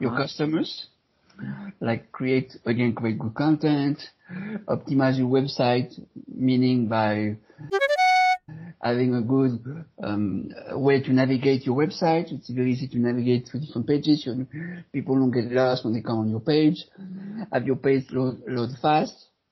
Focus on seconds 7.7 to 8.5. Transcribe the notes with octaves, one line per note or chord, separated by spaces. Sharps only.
G4
C#5
D5
F#5